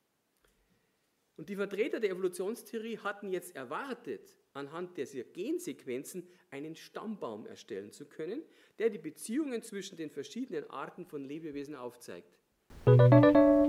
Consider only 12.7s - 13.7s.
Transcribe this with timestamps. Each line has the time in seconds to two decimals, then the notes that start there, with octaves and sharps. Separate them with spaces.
12.87 B2 G#4 B4
12.99 B4 D5
13.12 D4 C#5 E5
13.23 B4 D5
13.35 D4 C#5 E5